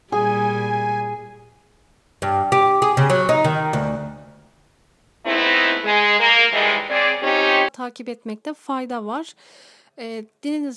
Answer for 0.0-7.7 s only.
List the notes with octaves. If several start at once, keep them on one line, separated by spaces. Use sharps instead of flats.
A#2 G3 G#4 G#5
G2
G4
G#4
C#3
F#3
D#4
D#3
D2
G#3 A3 B3 C4 D#4 E4
G#3
A#3
G#2 E3 G3 G#3
C#3 C4 G#4 D5
F3 C4 C#4 D#4 G4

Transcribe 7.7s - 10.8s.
takip etmekte fayda var. E, dinlediğiniz